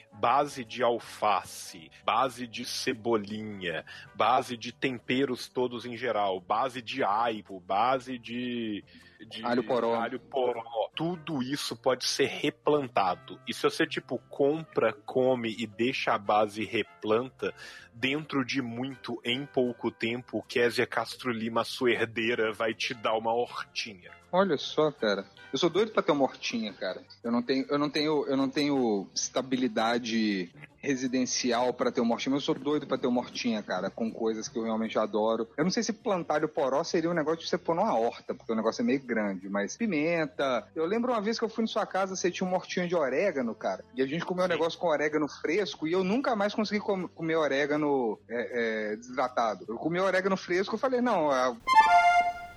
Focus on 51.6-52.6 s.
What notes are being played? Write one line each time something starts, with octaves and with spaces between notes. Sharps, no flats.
C6
A5
D6
F5